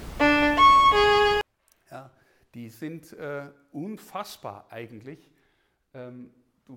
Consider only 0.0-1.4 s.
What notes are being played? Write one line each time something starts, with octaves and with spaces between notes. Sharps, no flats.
D4
C#6
G#4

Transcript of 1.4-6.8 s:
ja, die sind äh, unfassbar eigentlich ähm, du